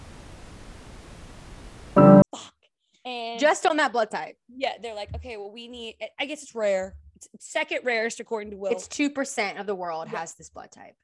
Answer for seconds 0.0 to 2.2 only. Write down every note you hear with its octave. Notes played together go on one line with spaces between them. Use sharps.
D3 F3 G3 E6